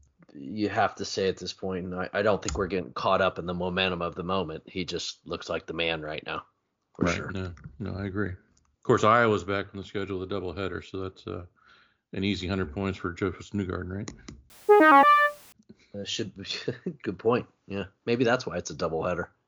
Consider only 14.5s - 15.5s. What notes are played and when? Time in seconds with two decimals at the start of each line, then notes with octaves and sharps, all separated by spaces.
14.69 G#4
14.80 D#4
14.92 C#4
15.03 D5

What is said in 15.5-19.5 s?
Uh, should be good point. Yeah, maybe that's why it's a doubleheader.